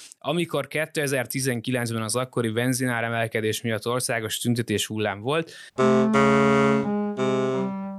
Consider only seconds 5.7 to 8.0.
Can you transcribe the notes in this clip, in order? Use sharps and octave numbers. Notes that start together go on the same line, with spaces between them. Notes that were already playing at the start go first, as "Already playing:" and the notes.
C3 A3
C#3
G#3
C3 G#3
G3